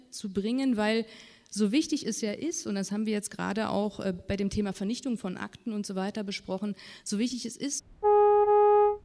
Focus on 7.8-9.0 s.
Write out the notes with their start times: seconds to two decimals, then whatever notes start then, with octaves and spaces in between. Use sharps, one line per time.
8.04 G#4
8.46 G#4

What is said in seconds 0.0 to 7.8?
zu bringen, weil so wichtig es ja ist, und das haben wir jetzt gerade auch äh, bei dem Thema Vernichtung von Akten und so weiter besprochen, so wichtig es ist,